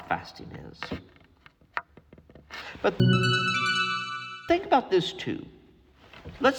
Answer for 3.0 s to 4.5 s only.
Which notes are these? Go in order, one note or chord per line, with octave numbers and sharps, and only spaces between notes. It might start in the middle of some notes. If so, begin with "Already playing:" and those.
Already playing: B2 F#3 F#6
E6
F#6
E6
E6
D6
F#6
E6